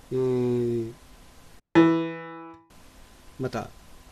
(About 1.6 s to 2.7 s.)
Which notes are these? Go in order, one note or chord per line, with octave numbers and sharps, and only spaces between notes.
E3